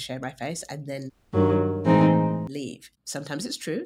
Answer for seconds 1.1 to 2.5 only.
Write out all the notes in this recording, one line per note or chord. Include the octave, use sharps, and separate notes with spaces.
G2 D#3 F#3
A2 E3 G#3 C4 D#4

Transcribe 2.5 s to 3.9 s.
leave. Sometimes it's true,